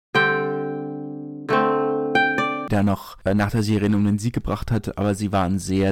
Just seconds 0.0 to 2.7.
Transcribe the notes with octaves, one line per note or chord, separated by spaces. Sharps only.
D3 G3 C4 G5
D3 A3 C4
G5
D5